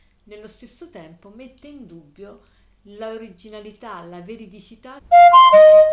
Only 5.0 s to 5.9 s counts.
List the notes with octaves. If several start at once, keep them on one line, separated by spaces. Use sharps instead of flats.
F5
C6
D#5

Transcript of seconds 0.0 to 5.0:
nello stesso tempo mette in dubbio l'originalità, la veridicità